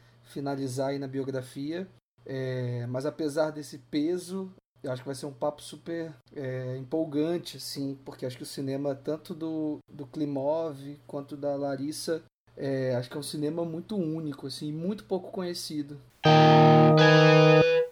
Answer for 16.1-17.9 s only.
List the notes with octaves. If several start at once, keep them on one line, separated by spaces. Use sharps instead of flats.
A#2 D#3 G5
B4 G#5